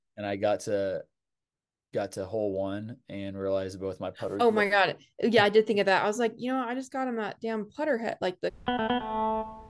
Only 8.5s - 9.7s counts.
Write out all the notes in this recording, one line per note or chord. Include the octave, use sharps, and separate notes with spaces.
B3
A3
B3
A3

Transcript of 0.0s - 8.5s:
and I got to got to hole one and realized both my putters. oh my God. Yeah, I did think of that. I was like, you know, I just got him that damn putter head, like the